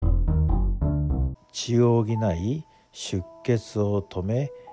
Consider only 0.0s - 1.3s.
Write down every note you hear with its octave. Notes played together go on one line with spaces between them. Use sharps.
E1
D#2
F#1
D2
C2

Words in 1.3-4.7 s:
血を補い出血を止め